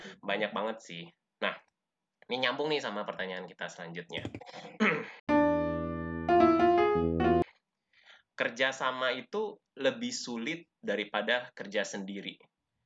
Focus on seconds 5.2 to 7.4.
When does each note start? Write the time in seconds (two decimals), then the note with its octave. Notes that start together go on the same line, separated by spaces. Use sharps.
5.29 E2 D4
6.29 F4
6.40 E4
6.59 F4
6.78 G#4
6.96 E2
7.20 F#4
7.24 F4